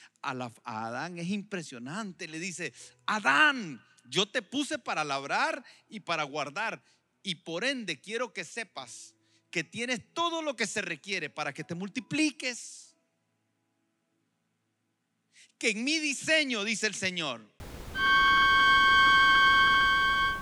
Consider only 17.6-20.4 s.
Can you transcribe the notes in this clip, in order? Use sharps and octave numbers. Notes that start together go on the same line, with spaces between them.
C#6 G6